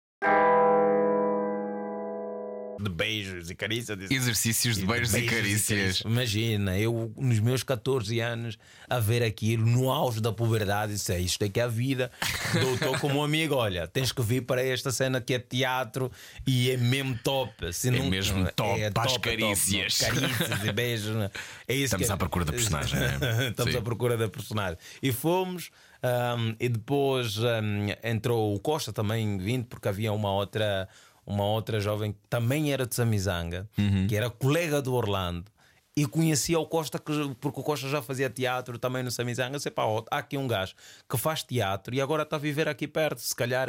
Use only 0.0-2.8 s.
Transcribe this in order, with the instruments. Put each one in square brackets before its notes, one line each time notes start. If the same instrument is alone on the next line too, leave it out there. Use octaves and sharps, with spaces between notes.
[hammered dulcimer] G#2 E3 G4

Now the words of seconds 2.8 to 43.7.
de beijos e carícias. Exercícios de beijos e carícias. Imagina, eu nos meus 14 anos a ver aquilo no auge da puberdade, disse: "É, Isto é que é a vida. Doutor, como amigo, olha, tens que vir para esta cena que é teatro e é mesmo top. Se É mesmo top, para as top, é top, carícias. carícias e beijos. É isso Estamos que- à procura da personagem, né? Estamos Sim. à procura da personagem. E fomos, ahm, e depois ahm, entrou o Costa também vindo, porque havia uma outra, uma outra jovem que também era de Samizanga, Uhum. que era colega do Orlando. E conhecia o Costa, que- porque o Costa já fazia teatro também no Samizanga. Sei pá, há aqui um gajo que faz teatro e agora está a viver aqui perto. Se calhar